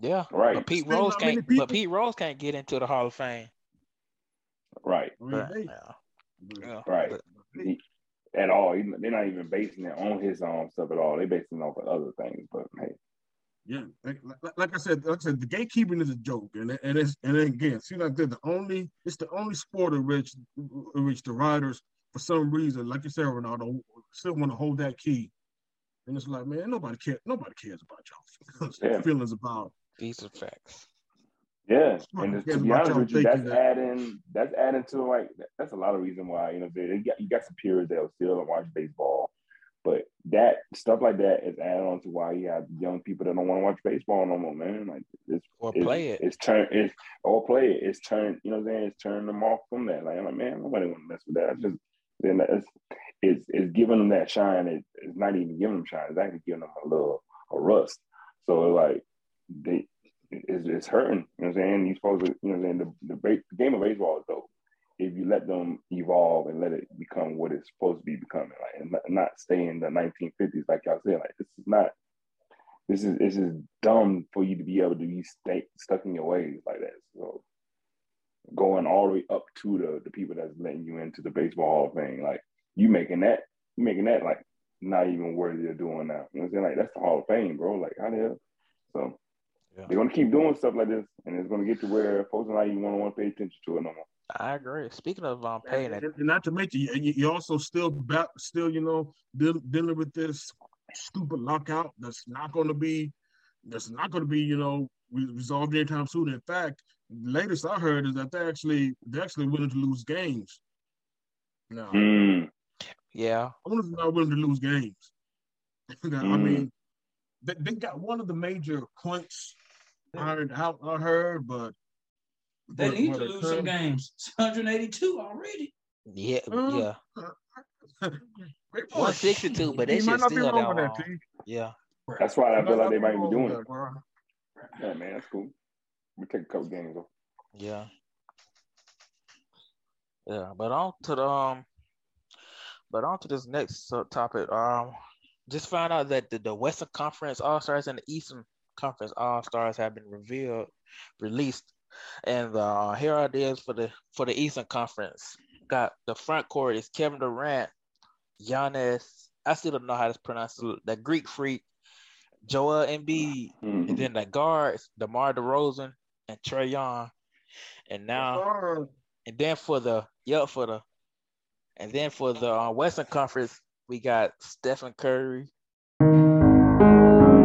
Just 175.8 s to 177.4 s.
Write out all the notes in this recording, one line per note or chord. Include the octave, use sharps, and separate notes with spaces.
D#3
G#1
G#3
F#2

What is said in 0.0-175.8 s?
Yeah. right, But Pete Still Rose can't. But Pete Rose can't get into the Hall of Fame. right, I mean, But, hey, yeah. Yeah. right. But- He, at all. He, they're not even basing it on his own stuff at all. They're basing it off of other things. But hey, Yeah, like, like, like I said, like I said, the gatekeeping is a joke, and and it's and then again, see like they're the only it's the only sport in which in which the riders for some reason, like you said, Ronaldo, still want to hold that key, and it's like, man, nobody cares, nobody cares about y'all Yeah. feelings about. These are facts. Yeah, Right. and it's- Yeah, to be honest with you, thinking that's that- adding that's adding to like that's a lot of reason why you know they, they got you got some peers that will still watch baseball, but that stuff like that is adding on to why you have young people that don't want to watch baseball no more, man. Like it's Or it's, play it. It's turn it's or play it. It's turn you know what I'm saying. It's turning them off from that. Like I'm like man, nobody want to mess with that. It's just then it's it's giving them that shine. It, it's not even giving them shine. It's actually giving them a little a rust. So like they it's, it's hurting. You know what I'm saying? You supposed to, you know what I'm saying? The, the, the game of baseball is dope. If you let them evolve and let it become what it's supposed to be becoming, like, and not, not stay in the 1950s, like y'all said, like, this is not, this is, this is dumb for you to be able to be stay, stuck in your ways like that. So, going all the way up to the, the people that's letting you into the baseball hall of fame, like, you making that, you making that, like, not even worthy of doing now. You know what I'm saying? Like, that's the hall of fame, bro. Like, how the hell? So, Yeah. they're gonna keep doing stuff like this, and it's gonna get to where folks are not even gonna want to pay attention to it no more. I agree. Speaking of um paying And, it, and not to mention, you, you you also still back, still you know deal, dealing with this stupid lockout that's not going to be that's not going to be you know resolved anytime soon. In fact, the latest I heard is that they actually they're actually willing to lose games. Now, Mm, yeah, owners are not willing to lose games. Now, I Mm. mean, they, they got one of the major points I heard, I I heard but They but- need but to lose some games. It's 182 already. yeah, Uh, yeah, Great point. 162, but they should not be still wrong down that, long. Yeah. that's why I feel like they might be be doing it. Yeah, man, that's cool. We take a couple games off. Yeah. Yeah, but on to the um but on to this next topic. Um just found out that the, the Western Conference All Stars and the Eastern Conference All Stars have been revealed, released. And uh here it is for the for the Eastern Conference. Got the front court is Kevin Durant, Giannis, I still don't know how to pronounce it, the Greek freak, Joel Embiid, Mhm. and then the guards, DeMar DeRozan and Trae Young. And now and then for the yep for the and then for the uh, Western Conference, we got Stephen Curry,